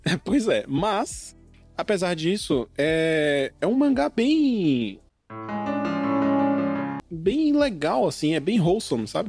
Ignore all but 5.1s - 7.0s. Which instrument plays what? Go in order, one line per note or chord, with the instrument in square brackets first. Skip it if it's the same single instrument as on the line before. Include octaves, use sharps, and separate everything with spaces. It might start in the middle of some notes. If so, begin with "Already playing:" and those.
[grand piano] A2
G#3
[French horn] C#4 [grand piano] D4
[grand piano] F3
A2
G#3
D4
F3
C#3